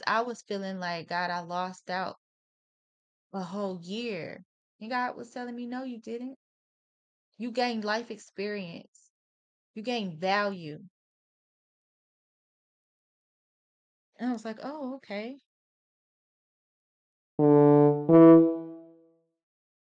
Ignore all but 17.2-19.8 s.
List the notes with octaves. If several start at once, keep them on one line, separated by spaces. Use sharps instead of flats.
D3
E3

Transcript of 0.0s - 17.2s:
I was feeling like, God, I lost out a whole year. And God was telling me, no, you didn't. You gained life experience. You gained value. And I was like, oh, okay.